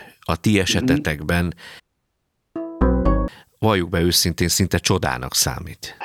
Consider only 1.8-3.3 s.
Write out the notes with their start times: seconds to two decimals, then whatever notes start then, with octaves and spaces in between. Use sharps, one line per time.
2.56 E4
2.81 B1 F#3 C4 B4
3.05 G#1 D#4 C#5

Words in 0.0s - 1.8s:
a ti esetetekben mm